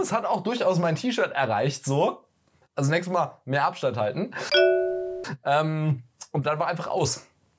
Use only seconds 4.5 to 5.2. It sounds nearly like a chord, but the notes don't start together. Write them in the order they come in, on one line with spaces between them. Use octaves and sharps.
D5 F#4 E5